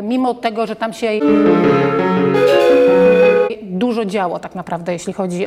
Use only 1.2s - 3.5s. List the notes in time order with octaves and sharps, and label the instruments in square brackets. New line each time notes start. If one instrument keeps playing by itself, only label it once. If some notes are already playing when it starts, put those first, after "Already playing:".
Already playing: [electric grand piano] D4 [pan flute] A4
[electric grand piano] G#3
F3
C#3
C#4
F#3
C#3
[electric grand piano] G#4 [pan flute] B4
[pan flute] C#5
[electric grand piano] F4
[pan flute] B4
[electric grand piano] C#4
F#3
A3
G#4